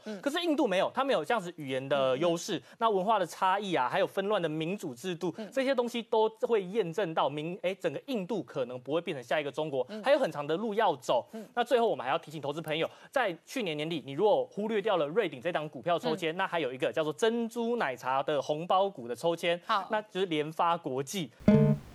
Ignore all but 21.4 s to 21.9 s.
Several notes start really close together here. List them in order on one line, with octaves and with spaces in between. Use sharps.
G#3 A3 D3